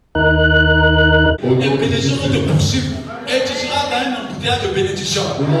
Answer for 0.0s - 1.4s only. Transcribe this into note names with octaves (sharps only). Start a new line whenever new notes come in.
D#2 D#4 A#4 F#6